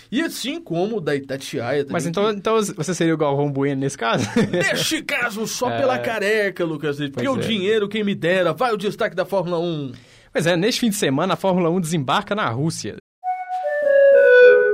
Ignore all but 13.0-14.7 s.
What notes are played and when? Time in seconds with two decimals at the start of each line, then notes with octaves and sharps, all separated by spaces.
13.24 F#5
13.64 D5
13.83 C#5
14.13 B4
14.43 G#4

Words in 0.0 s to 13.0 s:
E assim como o da Itatiaia também. Mas então, então você seria o Galvão Bueno nesse caso? Neste caso, só é. pela careca, Lucas. Porque o é. dinheiro, quem me dera, vai o destaque da Fórmula 1. Pois é, neste fim de semana a Fórmula 1 desembarca na Rússia.